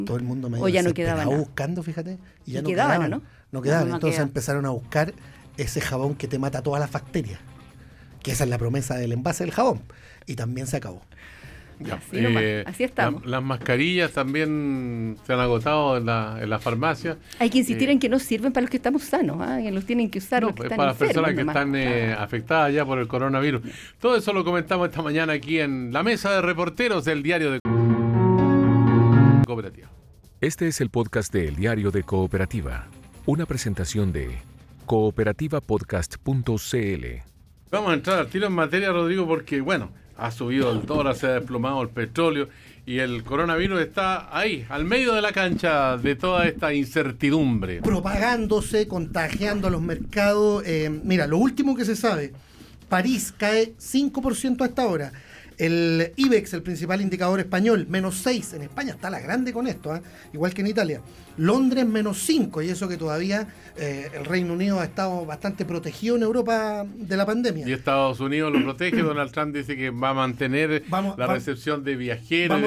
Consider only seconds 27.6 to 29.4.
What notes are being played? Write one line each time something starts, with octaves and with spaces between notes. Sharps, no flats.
A#2
A#2
F#3
C#4
A#2
A#2
C#3